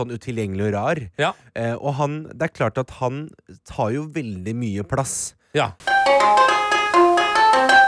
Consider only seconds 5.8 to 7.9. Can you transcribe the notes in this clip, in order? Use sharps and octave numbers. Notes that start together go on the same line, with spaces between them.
G5
C#4
G#3
C5
G#4
G#4
F4
G#4
A4
C4
G5